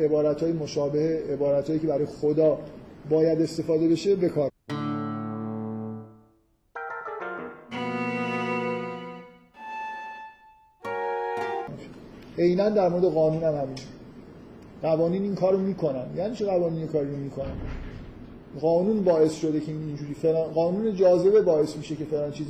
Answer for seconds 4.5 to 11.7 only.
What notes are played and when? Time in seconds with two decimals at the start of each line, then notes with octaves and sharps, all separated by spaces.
4.70 A2 D3
6.75 A#4 E5 G5
6.90 A#4 C5 E5 A5
7.05 G#4 A4 D5 E5
7.20 F#3 F4 A#4 C5 D5 F5
7.38 E2 D#3
7.71 B2 F3 A#3 B3
9.58 A5
10.85 F#4 A#4 C#5 G#5
11.37 F4 G4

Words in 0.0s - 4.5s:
عبارت های مشابه عبارت هایی که برای خدا باید استفاده بشه به کار